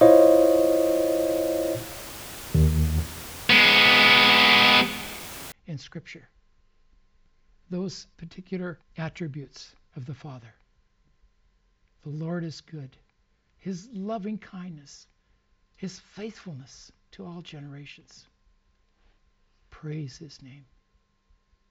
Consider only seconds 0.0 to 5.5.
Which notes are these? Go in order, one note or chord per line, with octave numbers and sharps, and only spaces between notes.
E4 F4 C5 C#5 D#5 F5
D#2
G#3 B3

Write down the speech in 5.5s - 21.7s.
in Scripture. Those particular attributes of the Father. The Lord is good, His loving kindness, His faithfulness to all generations. Praise His name.